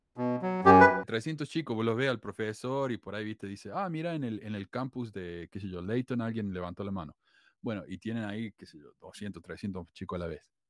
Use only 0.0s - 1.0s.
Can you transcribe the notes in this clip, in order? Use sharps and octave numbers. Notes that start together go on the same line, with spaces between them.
B2
F#3
F#2 G4
B4